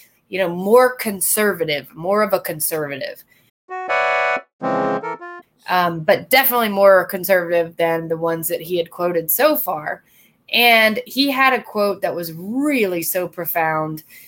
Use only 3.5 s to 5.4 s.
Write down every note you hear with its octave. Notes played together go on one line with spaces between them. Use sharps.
F#4
B4 C#5 D5 E5 F#5 G#5
C#3 E3 F3 G#3 C4
E3 A4 A#4
F4